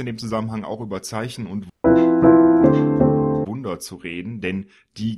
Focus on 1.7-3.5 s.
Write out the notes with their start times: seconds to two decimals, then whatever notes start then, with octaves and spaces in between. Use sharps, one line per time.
1.84 F3 C4 E4 B4
2.22 F3 C4 E4 B4
2.61 D3 A3 C4 G4 C5
3.00 D3 A3 C4 G4 C5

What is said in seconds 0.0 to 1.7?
in dem Zusammenhang auch über Zeichen und